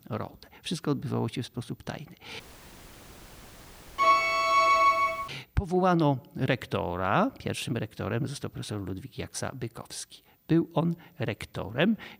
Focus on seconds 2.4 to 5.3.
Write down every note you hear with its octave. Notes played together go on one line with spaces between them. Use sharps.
E5 C#6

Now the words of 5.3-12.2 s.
Powołano rektora. Pierwszym rektorem został profesor Ludwik Jaksa Bykowski. Był on rektorem